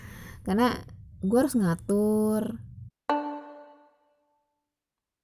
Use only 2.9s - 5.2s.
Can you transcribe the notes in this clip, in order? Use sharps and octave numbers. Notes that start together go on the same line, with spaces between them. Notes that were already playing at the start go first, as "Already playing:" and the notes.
D4